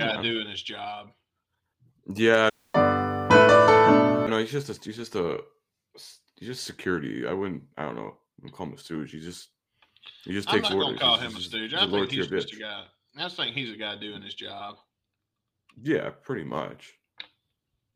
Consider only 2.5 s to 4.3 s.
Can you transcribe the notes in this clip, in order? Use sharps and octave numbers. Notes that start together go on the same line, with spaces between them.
G2 D3 B3 D5
A2 A3 E4 B4
D5
A4
B2 A3 D4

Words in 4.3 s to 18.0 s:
no, he's just a, he's just a he's just security. I wouldn't. I don't know. I call him a stooge. He just he just I'm takes not gonna orders. call He's him a stooge. I think he's just a guy. I just think he's a guy doing his job. Yeah, pretty much.